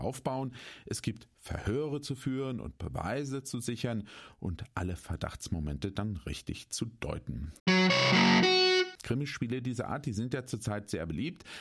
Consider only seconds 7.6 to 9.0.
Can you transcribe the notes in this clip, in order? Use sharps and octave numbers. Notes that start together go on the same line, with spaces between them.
F#3
C2 C#5
F#3 A#3
F#4